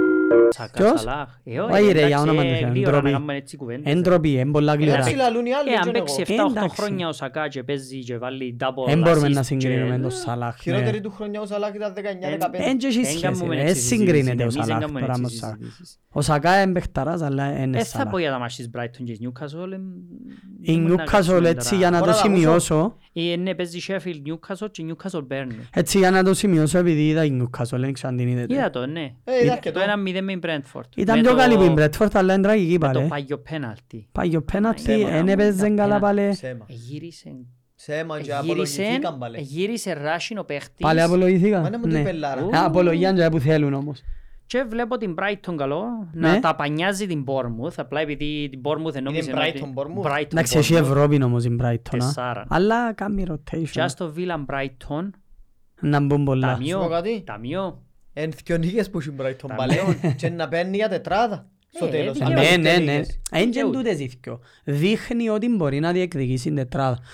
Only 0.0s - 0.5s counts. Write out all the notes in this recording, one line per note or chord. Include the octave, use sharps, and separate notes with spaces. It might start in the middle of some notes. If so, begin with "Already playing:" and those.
Already playing: D#4 F#4 B4 F6
F4 A#4 D5